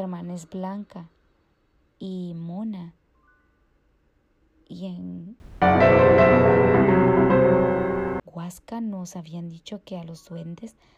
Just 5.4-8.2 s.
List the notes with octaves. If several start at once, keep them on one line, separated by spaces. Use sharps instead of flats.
F#1 D5 F#5
B2
C5 E5
E2
C5
G3
F#1 C5 E5
B2
E2
G3
C2
F#3
C3
C2
C2 C5
F#3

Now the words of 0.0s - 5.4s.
hermana es blanca y mona. Y en